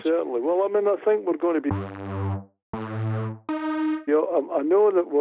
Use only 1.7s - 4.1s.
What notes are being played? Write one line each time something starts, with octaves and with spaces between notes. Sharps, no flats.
G2
A2
D#4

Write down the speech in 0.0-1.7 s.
certainly. Well, I mean, I think we're going to be.